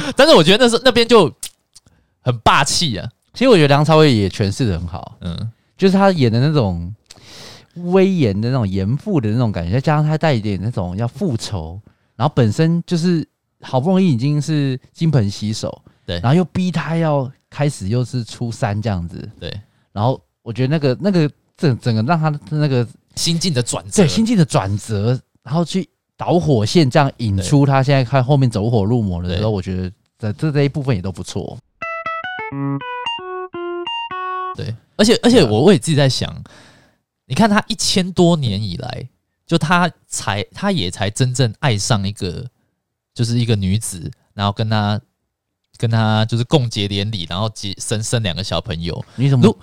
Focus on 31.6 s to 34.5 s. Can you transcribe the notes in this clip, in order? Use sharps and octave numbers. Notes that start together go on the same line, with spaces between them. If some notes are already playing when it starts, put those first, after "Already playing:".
E5
E5
F#5
A4
C#3
B4
A#5
F#4
F4
A#5
F#4